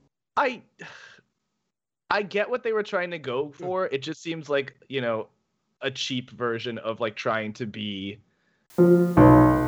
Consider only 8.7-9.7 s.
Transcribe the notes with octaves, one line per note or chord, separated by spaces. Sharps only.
F3
B1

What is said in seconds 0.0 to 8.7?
I I get what they were trying to go for. It just seems like, you know, a cheap version of like trying to be